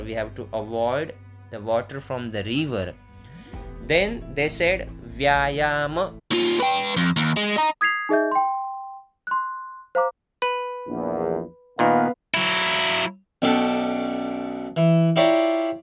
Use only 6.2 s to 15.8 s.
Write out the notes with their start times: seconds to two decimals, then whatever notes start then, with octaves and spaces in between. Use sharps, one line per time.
6.31 D#2 F4
6.60 B4 G5
6.97 F2
7.17 D#2
7.37 G#3
7.57 D#5 A#5
7.81 D#6 G#6 B6 C7 F7
8.09 D#4 G#4 D#5 E5 G6
8.31 G5 C6
9.27 C6 F#6
9.95 C5 F5 A#5 D6
10.42 B4
10.88 A#1 E2
11.79 A#2 D#3 B3 B4 F5
12.34 F#3 E4
13.42 B1 B2 C#4 D4 G4 A4
14.76 E3
15.16 E4 F4 G4 C#5 D5 A#5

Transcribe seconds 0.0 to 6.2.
We have to avoid the water from the river then they said Vyayama